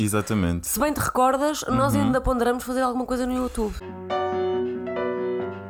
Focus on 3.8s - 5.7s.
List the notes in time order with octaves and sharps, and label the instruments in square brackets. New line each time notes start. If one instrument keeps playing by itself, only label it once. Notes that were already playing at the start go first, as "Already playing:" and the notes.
Already playing: [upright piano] F#2
F#3
F#2 D5 F#5
F#3
B2
F#3
E5
B2 B4 D5
F#3
G2